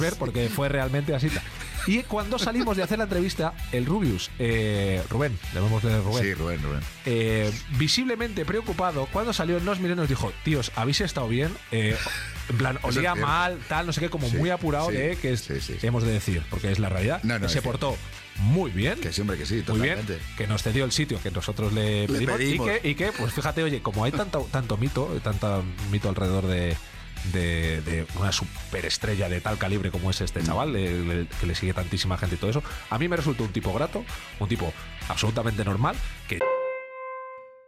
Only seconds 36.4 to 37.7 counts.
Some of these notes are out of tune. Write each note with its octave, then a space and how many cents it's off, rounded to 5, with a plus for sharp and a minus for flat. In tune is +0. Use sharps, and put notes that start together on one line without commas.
C5 -15